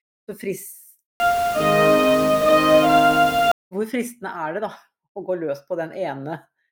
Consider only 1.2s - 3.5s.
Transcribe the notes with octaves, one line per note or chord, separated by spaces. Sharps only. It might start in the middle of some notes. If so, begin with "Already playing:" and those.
Already playing: F5
D#3 G#3 C4 D#5
D#3 C4 D#5
F5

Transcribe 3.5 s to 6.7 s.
Hvor fristende er det da å gå løs på den ene